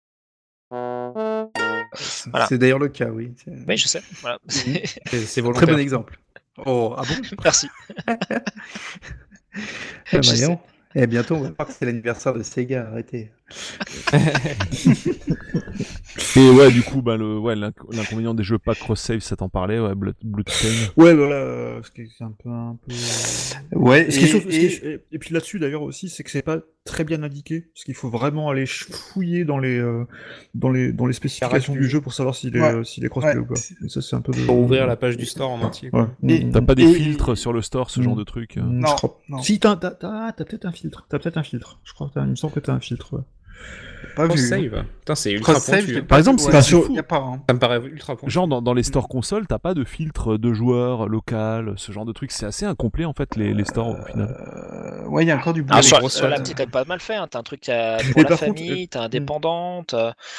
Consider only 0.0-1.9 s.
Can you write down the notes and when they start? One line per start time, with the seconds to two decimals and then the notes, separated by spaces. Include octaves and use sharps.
0.72 B2
1.15 A3
1.55 A2 A#4 A#5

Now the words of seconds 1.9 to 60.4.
C'est Voilà. c'est d'ailleurs le cas, oui. Oui, je sais, voilà. C'est c'est Très bon exemple. Oh, ah bon? Merci. Ah, Je bah. Et bientôt, on va voir que c'est l'anniversaire de Sega, arrêtez. Et ouais, du coup, bah, le, ouais, l'inc- l'inconvénient des jeux pas cross-save, ça t'en parlait, ouais, Blood, Bloodstain. Ouais, voilà, euh, ce qui est un peu, un peu. Ouais, Ce qui est et, et- et- et puis là-dessus d'ailleurs aussi, c'est que c'est pas très bien indiqué, parce qu'il faut vraiment aller fouiller dans les euh, dans les dans les spécifications du jeu pour savoir s'il est Ouais. euh, s'il est crossplay Ouais. ou pas. Et ça c'est un peu de... Pour ouvrir la page du store en entier. Ouais. T'as pas des Et- filtres sur le store, ce Mm. genre de truc. euh. Non, je crois- non. Si t'as t'as t'as t'as peut-être un filtre, t'as peut-être un filtre. Je crois que t'as- il me semble que t'as un filtre. Ouais. pas vu. Cross-save. Putain, c'est ultra j'ai hein. pas exemple, vu. c'est Ouais, sur- y a pas, hein. Ça me paraît ultra pointu. Genre dans, dans les stores consoles, t'as pas de filtre de joueurs local, ce genre de truc. C'est assez incomplet en fait les, les stores au final. Euh, ouais, il y a encore du boulot. Ah, les sur, sur la petite, t'as pas mal fait, hein. t'as un truc t'as pour Et la par famille, euh, t'as indépendante, euh,